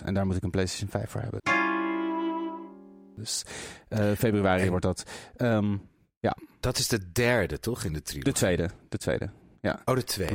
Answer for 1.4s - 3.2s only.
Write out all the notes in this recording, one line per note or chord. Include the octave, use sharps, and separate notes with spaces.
G3 C#4 E4 F4